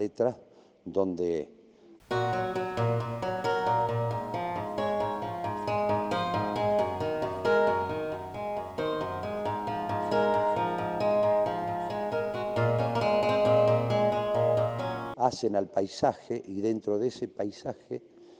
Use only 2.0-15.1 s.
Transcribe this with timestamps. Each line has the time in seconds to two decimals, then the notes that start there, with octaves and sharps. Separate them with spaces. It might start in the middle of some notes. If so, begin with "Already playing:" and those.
2.11 A#2 F#4
2.33 F#3
2.55 F#3
2.77 A#2
3.00 A#2
3.22 F#3
3.44 F#3 A#4
3.66 A#2
3.89 A#2
4.11 G#2
4.34 F3
4.56 G#2
4.78 G#3 C#5
5.00 G#2
5.22 F3
5.44 G#2
5.67 G#3
5.89 G#2
6.11 F3 C5
6.34 G#2
6.56 G#3
6.79 F#2
7.00 D#3
7.22 F#2
7.45 G#3 A#4
7.67 F#2
7.89 D#3
8.12 F#2
8.34 G#3
8.57 F#2
8.78 D#3 C5
9.01 F#2
9.23 G#3
9.45 G#2
9.67 F3
9.89 G#2
10.11 G#3 A#4
10.34 G#2
10.56 F3
10.78 G#2
11.00 G#3
11.23 G#2
11.46 F3
11.67 G#2
11.90 G#3
12.12 G#3 A#4
12.34 G#3 F#4
12.56 A#2 F4
12.78 A#2 C#4
12.95 A#3
13.01 G#3
13.23 G#3
13.29 C4
13.45 A#2 C4
13.67 A#2
13.90 G#3
14.12 G#3
14.34 A#2
14.57 A#2
14.79 F#3 C#4